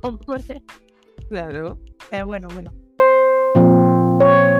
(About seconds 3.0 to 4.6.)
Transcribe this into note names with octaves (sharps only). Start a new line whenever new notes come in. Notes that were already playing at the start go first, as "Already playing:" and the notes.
Already playing: C5
A#2 F3 C4
C#5